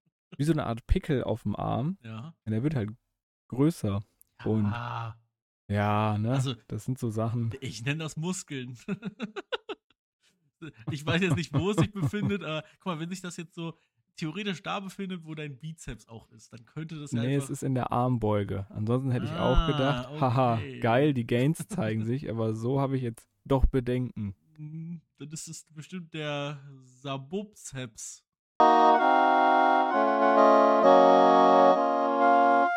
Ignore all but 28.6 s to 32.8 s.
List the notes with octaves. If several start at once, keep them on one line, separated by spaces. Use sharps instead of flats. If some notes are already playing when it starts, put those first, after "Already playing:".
Already playing: A#3 D#4 F#4 D#5
F#5
C4 D#4 F#4 F5
F5
A3 C#4 F4 F#5
F#5
F#5
D#5
F#3 A#3 C#4 F#4 D#5
A#3 C#4 F4
F5